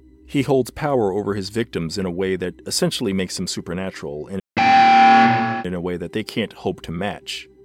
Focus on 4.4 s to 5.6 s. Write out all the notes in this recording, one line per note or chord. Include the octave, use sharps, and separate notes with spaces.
A#2 G5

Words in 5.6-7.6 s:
in a way that they can't hope to match.